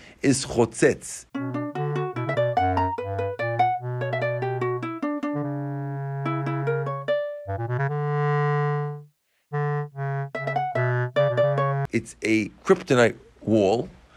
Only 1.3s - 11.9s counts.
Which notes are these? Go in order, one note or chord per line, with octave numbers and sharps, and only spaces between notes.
B2 C#4
D4
D3 F#4
F#4
B2 E4
C#3 E5
B2 D5
F#2 F#5
A#5
G2 B4
B4
A#2 D5
F#5
B2
C#5
E5
D5
G4
F#4
E4
D4
D4
D3
C#3
E4
E4
A#4
C#5
D5
G2
A#2
B2
C#3
D3
D3
C#3
C#3 E5
E5
F#5
B2 E5
C#3 D5
B2
D5
C#3
C#5